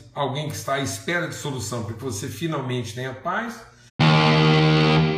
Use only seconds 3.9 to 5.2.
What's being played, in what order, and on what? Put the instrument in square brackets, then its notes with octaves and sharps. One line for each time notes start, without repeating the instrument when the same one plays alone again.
[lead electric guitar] D#2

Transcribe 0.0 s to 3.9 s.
alguém que está à espera de solução para que você finalmente tenha paz?